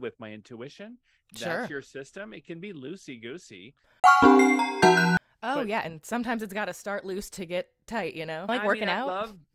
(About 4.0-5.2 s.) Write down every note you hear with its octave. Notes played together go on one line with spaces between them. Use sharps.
F#5 G#5 C#6 F6
C4 D4 G4
C7
A#5
F3 F#4 F#5 A5 G6
F#6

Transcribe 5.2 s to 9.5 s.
oh, But- yeah. And sometimes it's got to start loose to get tight, you know? Like I working mean, I out. love